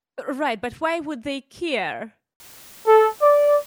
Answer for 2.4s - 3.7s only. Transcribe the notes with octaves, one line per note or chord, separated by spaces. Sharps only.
A4
D5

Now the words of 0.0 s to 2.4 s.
Right, but why would they care?